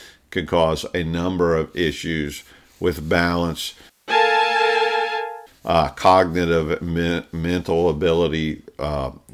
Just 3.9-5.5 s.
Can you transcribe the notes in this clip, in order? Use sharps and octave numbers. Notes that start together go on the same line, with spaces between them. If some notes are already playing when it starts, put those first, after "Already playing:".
A4 A#4 F5 G#5 A5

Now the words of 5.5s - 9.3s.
uh, cognitive, me- mental ability, uh,